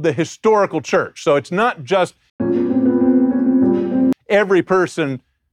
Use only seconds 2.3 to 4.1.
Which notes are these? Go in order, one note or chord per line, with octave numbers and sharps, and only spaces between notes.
A#2 F#3 C#4
B3
C4
B3
C4
C#4
C4
A#2 G3
C4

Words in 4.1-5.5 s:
every person